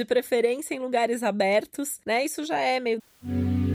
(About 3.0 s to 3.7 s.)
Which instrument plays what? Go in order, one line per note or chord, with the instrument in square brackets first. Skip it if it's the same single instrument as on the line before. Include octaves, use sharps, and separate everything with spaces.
[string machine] F#2 C#3 B3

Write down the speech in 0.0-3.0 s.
preferência em lugares abertos, né? Isso já é meio